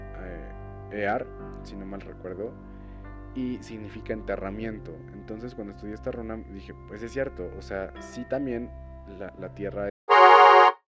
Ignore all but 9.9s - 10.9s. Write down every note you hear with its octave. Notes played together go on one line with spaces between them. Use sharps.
F#4 G#4 A#4 C#5 A#5 C6